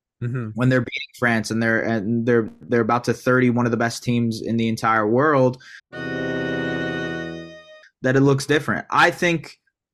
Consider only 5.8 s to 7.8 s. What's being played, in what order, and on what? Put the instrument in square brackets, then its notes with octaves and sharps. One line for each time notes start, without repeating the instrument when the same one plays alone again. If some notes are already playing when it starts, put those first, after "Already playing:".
[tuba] E2 [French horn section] C3 [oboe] F#4 [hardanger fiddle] D#5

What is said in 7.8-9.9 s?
that it looks different. I think